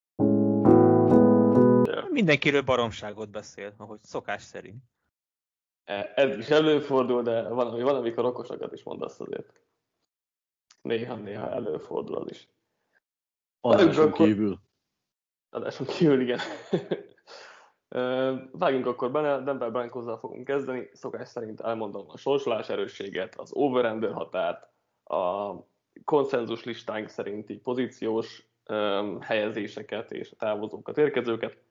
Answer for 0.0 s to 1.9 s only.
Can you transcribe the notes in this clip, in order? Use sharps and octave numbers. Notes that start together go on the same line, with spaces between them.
A2 G#3 C#4
A2 E3 B3 F#4
A2 G#3 B3
B2 G#3 B3 F#4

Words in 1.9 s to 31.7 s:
Uh, Mindenkiről baromságot beszél, ahogy szokás szerint. Ez is előfordul, de van, van amikor okosakat is mondasz azért néha-néha előfordul az is. Adáson kívül. Adáson kívül, igen. Vágjunk akkor benne, Denver broncos fogunk kezdeni. Szokás szerint elmondom a sorsolás erősséget, az over határt, a konszenzus listánk szerinti pozíciós um, helyezéseket és a távozókat, érkezőket.